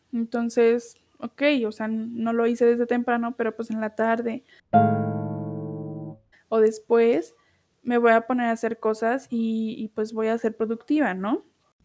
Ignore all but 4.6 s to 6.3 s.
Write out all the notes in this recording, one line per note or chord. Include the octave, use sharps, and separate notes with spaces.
A2 D#3 G#3 A4 F5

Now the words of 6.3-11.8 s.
o después me voy a poner a hacer cosas y, y pues voy a ser productiva, ¿no?